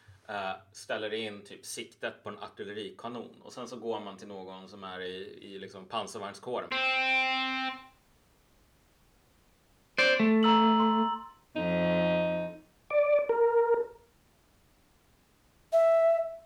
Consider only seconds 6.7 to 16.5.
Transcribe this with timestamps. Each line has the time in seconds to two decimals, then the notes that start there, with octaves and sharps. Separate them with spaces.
6.72 C4
9.98 C5 D5 A6
10.20 A3
10.43 A#5 E6 F#7
10.80 C6
11.56 F2 D#4
12.90 D5
13.29 A#4
15.73 E5